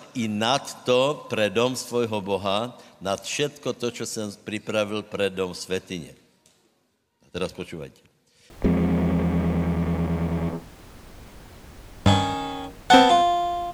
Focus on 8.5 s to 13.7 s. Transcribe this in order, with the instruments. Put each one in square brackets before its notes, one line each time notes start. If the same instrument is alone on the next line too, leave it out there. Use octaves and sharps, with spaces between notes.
[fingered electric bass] E2 F3 G#3 C4
[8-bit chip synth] G2 [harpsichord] D#3 C#4
[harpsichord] B3 A5 [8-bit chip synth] C4 F#5
[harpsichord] F4